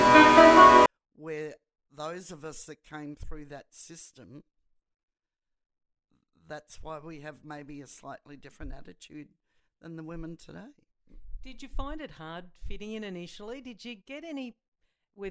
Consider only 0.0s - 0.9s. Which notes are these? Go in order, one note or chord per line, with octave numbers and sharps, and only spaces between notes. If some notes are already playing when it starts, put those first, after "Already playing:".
Already playing: B2 G#3 B3 D4
D#4
E4
F#4